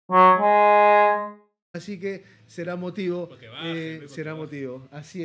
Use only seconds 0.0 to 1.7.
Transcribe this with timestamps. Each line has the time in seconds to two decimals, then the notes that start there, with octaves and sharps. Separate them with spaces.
0.12 F#3
0.39 G#3